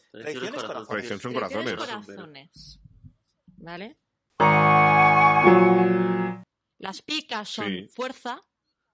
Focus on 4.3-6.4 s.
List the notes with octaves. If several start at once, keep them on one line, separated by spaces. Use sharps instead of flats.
G#1 F#5 G#5 A#5 C#6
A#2 F3 F#3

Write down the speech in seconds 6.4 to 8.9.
Las picas son Sí. fuerza,